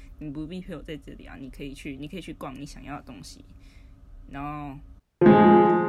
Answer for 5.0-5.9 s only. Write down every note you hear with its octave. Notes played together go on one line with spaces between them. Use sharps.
F3 G#3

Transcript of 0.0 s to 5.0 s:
你不必陪我在这里啊，你可以去，你可以去逛你想要的东西。”然后